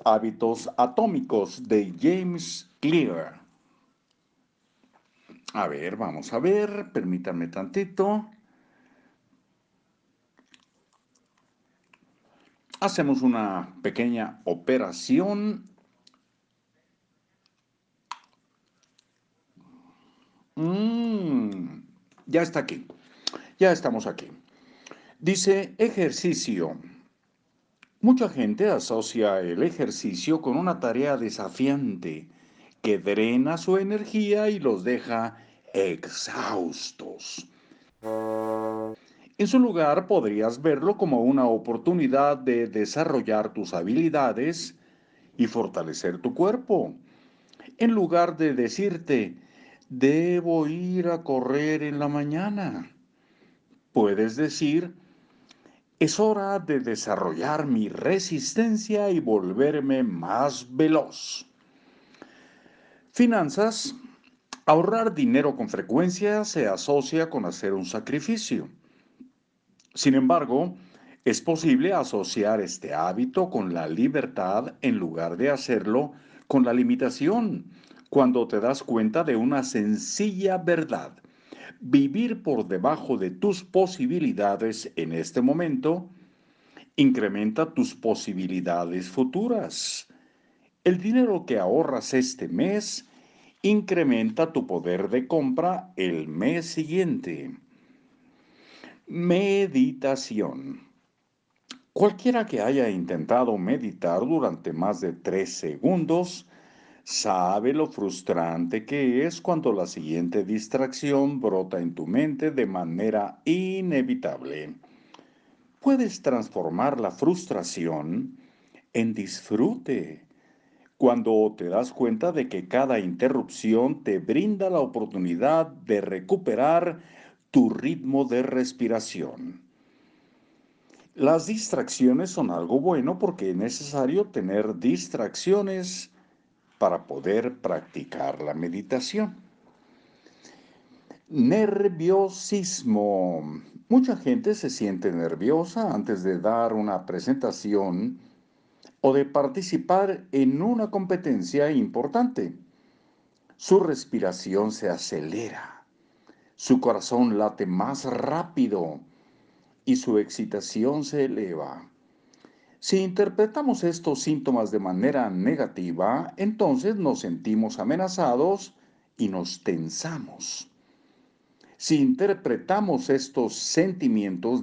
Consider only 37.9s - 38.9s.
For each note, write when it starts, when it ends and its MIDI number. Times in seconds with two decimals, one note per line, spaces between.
38.05 38.91 45
38.05 38.90 73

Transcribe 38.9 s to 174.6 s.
En su lugar podrías verlo como una oportunidad de desarrollar tus habilidades y fortalecer tu cuerpo. En lugar de decirte, debo ir a correr en la mañana. Puedes decir, es hora de desarrollar mi resistencia y volverme más veloz. Finanzas. Ahorrar dinero con frecuencia se asocia con hacer un sacrificio. Sin embargo, es posible asociar este hábito con la libertad en lugar de hacerlo con la limitación cuando te das cuenta de una sencilla verdad. Vivir por debajo de tus posibilidades en este momento incrementa tus posibilidades futuras. El dinero que ahorras este mes incrementa tu poder de compra el mes siguiente. Meditación. Cualquiera que haya intentado meditar durante más de tres segundos sabe lo frustrante que es cuando la siguiente distracción brota en tu mente de manera inevitable. Puedes transformar la frustración en disfrute cuando te das cuenta de que cada interrupción te brinda la oportunidad de recuperar tu ritmo de respiración. Las distracciones son algo bueno porque es necesario tener distracciones para poder practicar la meditación. Nerviosismo. Mucha gente se siente nerviosa antes de dar una presentación o de participar en una competencia importante. Su respiración se acelera, su corazón late más rápido y su excitación se eleva. Si interpretamos estos síntomas de manera negativa, entonces nos sentimos amenazados y nos tensamos. Si interpretamos estos sentimientos